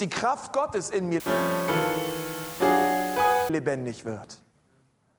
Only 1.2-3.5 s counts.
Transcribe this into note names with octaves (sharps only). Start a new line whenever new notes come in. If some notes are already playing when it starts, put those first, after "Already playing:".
F3 G3 A3 C4 C#4
D#3 E3 F4 A4 B4 C#7
F#3 D4 F4 F#4 G#4
B4 F#5 G#5 D#6